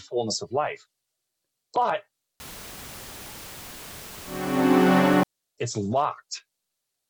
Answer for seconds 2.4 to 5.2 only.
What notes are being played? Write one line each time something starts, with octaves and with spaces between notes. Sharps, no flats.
C#3 F#3 C4 D4 F#4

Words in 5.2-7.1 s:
it's locked,